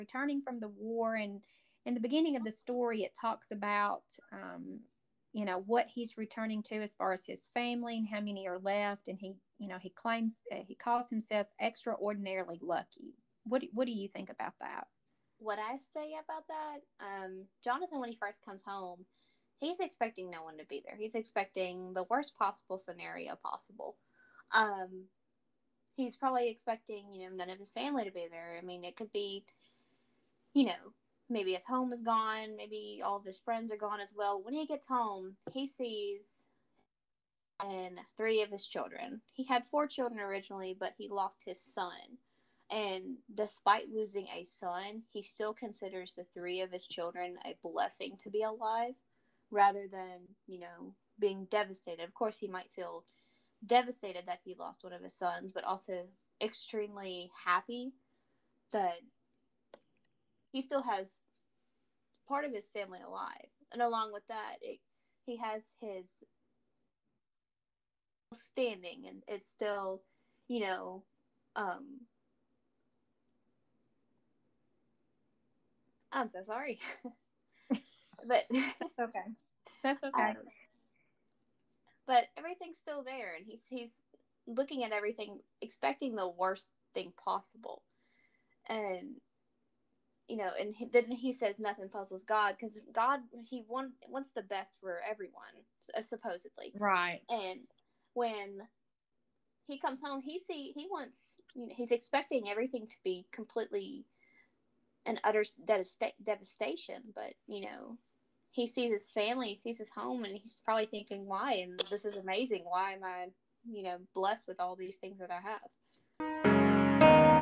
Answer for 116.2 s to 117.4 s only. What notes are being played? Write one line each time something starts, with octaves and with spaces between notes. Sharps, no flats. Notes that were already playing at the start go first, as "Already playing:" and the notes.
Already playing: D#4 B4
F#2 C#3 G#3 C#4 G#4
D#2 D#3 B3 D#4